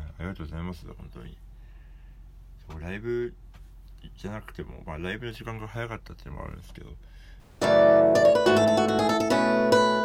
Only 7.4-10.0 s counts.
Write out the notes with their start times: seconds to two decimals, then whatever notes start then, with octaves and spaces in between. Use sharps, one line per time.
7.61 F#2 C#3 E3 A3 D5
8.15 D5
8.25 C#5
8.35 B4
8.46 G#2 E3 A3 F#4
8.57 A4
8.68 A4
8.77 F#4
8.88 F#4
8.99 G#4
9.09 A4
9.20 A4
9.30 B2 A3 C#4 B4
9.72 B4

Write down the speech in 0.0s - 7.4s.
ありがとうございます。本当に。そうライブじゃなくてもまあライブの時間が早かったっていうのもあるんですけど